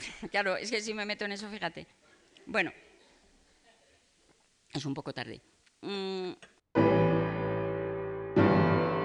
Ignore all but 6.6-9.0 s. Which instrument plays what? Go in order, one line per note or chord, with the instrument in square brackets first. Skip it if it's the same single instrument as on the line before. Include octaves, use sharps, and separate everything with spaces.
[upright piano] A1 A2 E3 G3 B4
G1 G2 E3 G3